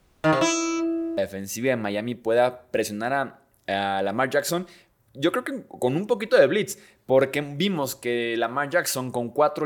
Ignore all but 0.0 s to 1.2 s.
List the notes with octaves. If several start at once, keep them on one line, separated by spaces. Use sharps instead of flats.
D#3
C3
E4